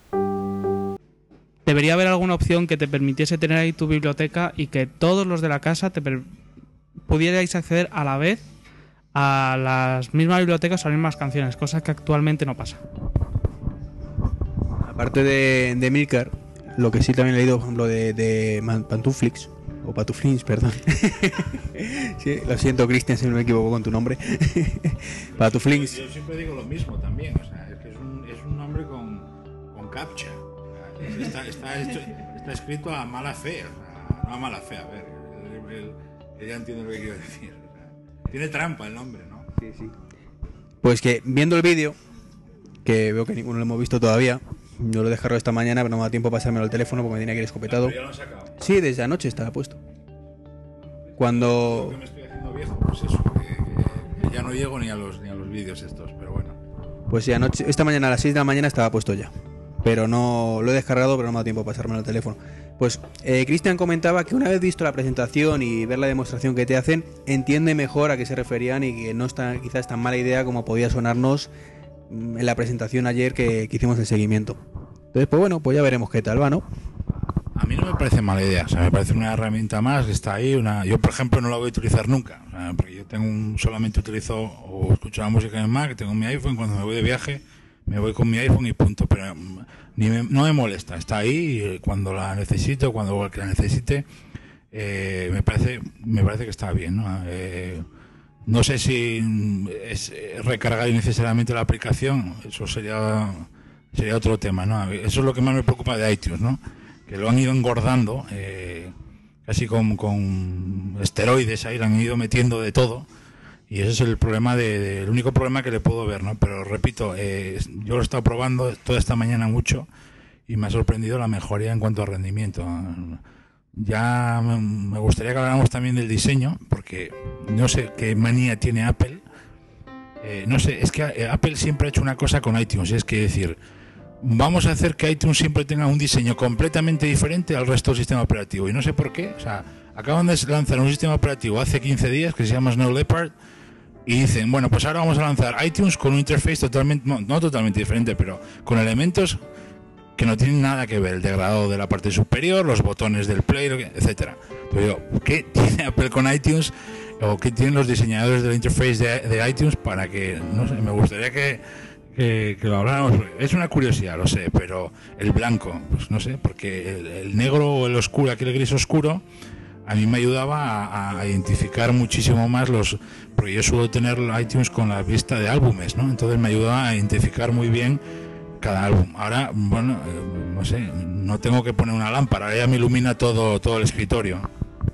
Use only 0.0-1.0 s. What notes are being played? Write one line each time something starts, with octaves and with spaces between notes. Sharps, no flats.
G2 G4
G2
G2 G4